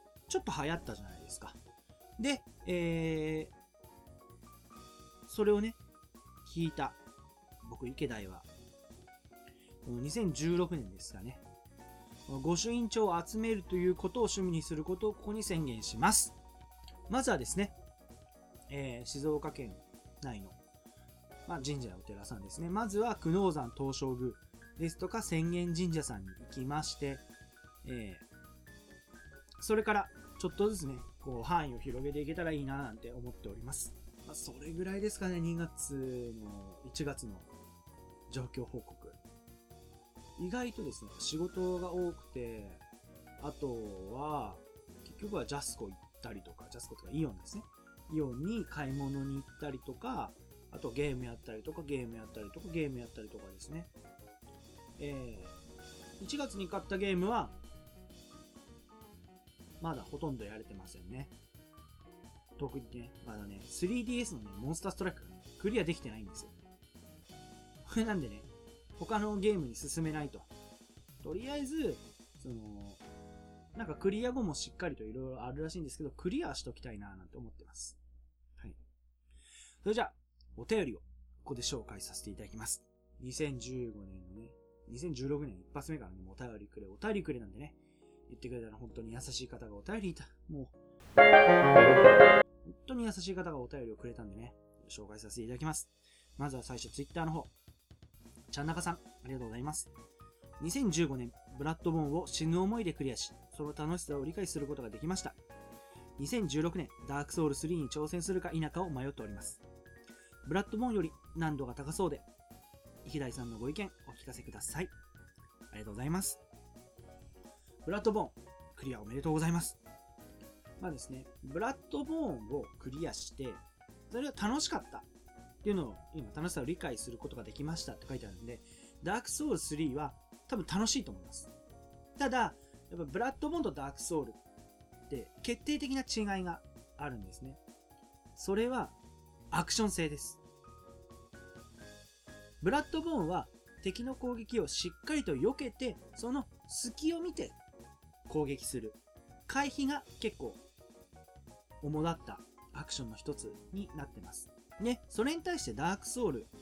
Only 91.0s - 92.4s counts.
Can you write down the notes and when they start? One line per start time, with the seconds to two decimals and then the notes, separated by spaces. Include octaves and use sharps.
91.18 G#3 C#5 F5
91.33 D#5 G5
91.48 F3
91.62 C#3
91.76 A#2 C#5 F5
91.85 C3
91.95 G3
92.04 G#3 C5 D#5
92.19 G#3 C#5 F5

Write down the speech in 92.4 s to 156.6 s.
本当に優しい方がお便りをくれたんでね、紹介させていただきます。まずは最初、ツイッターの方。ちゃんなかさん、ありがとうございます。2015年、ブラッドボーンを死ぬ思いでクリアし、その楽しさを理解することができました。2016年、ダークソウル3に挑戦するか否かを迷っております。ブラッドボーンより難度が高そうで、池田さんのご意見お聞かせください。ありがとうございます。ブラッドボーン、クリアおめでとうございます。まあですね、ブラッドボーンをクリアして、それは楽しかったっていうのを、今楽しさを理解することができましたって書いてあるんで、ダークソウル3は 多分楽しいと思います。ただ、やっぱブラッドボーンとダークソウルって決定的な違いがあるんですね。それはアクション性です。ブラッドボーンは敵の攻撃をしっかりと避けて、その隙を見て攻撃する。回避が結構主だったアクションの一つになってます。ね、それに対してダークソウルっ